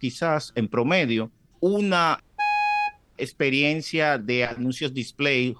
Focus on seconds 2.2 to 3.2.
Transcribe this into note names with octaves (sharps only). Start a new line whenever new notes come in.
G#5